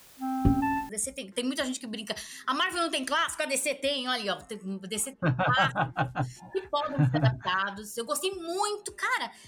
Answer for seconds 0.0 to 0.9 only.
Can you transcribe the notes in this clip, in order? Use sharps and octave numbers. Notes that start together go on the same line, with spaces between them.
C4
C#4
A5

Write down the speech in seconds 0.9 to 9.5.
DC tem. Tem muita gente que brinca. A Marvel não tem clássico, a DC tem. Olha, ó. Tem, DC tem clássicos que podem ser adaptados. Eu gostei muito, cara.